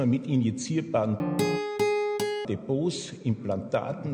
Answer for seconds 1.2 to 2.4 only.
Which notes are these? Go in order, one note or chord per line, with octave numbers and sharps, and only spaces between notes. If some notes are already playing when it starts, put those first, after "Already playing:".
Already playing: D#2 D3 F3
G#4
G#4
G#4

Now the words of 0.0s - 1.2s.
man mit injizierbaren